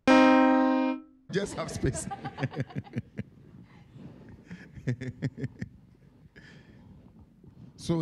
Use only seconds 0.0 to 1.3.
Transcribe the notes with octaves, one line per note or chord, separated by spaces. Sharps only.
C4 D#4